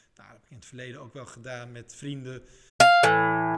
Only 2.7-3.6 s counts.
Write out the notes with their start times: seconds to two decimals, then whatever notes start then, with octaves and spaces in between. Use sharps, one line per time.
2.80 F5
3.03 A2 E3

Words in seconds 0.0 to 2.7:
dat heb ik in het verleden ook wel gedaan met vrienden.